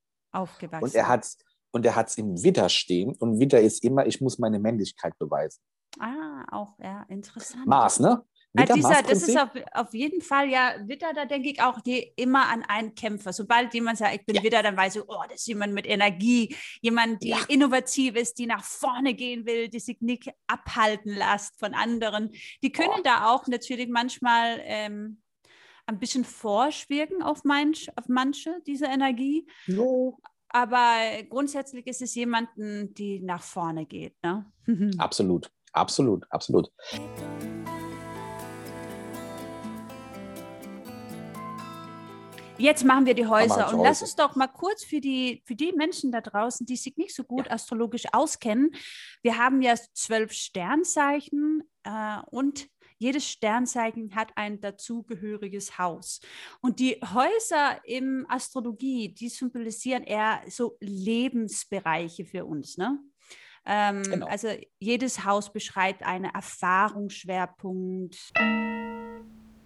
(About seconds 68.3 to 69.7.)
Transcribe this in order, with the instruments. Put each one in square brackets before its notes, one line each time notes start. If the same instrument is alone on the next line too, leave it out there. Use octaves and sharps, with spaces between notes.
[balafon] A3 D4 D#5 [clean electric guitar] A#4 E5